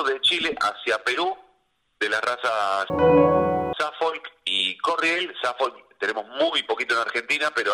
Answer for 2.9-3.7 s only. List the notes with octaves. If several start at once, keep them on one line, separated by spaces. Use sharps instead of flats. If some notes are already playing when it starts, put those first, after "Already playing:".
Already playing: E2 D3 F#3 C#5
B4
D3
C#5
F#3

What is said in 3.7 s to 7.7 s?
Suffolk y Corriel. Suffolk tenemos muy poquito en Argentina, pero